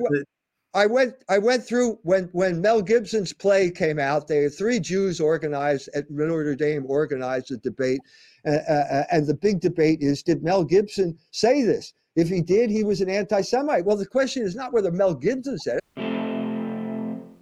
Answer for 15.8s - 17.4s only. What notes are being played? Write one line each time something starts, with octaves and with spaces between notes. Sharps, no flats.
C3 F3 A3 C4